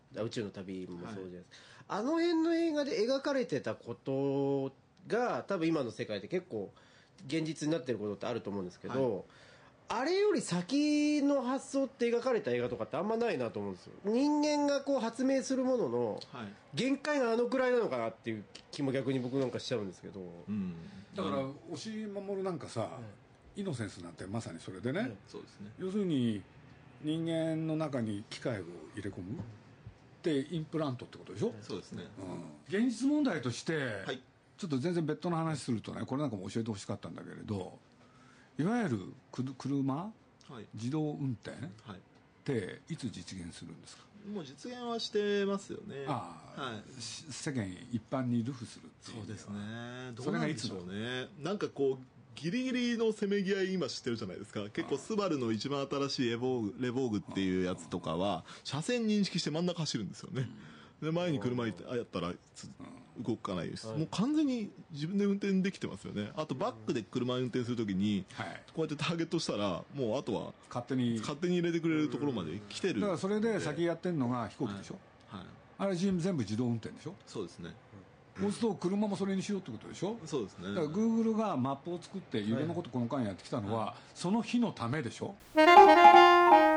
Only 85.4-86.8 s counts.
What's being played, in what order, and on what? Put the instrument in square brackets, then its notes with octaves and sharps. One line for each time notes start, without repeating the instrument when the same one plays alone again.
[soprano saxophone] D#4
F4
[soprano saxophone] G4 [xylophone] G#5
[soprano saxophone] D#4
F4
[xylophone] G#5
[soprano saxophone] F4 [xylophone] G5
[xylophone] A#5
[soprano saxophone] D#4 [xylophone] G#5